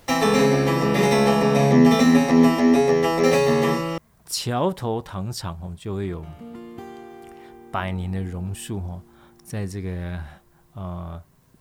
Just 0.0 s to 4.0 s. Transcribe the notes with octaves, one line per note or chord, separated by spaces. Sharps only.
E3 C4
C#2 A3
C#3 C4
C#2
E3
C#2
C#3 F#3
G#3
C#2 A3
E3
C#2
C#3
E2
E3
A3
E2 C4
C#3
E2
E3
E2
C#3
E2
E3
E2
C4
C#3 C#4
D#2
E3